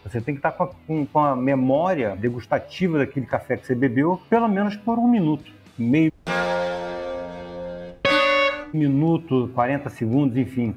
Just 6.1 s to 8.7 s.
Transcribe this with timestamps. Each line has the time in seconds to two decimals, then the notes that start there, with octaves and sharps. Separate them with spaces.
6.27 F2 A#3
8.05 B3 D4 C#5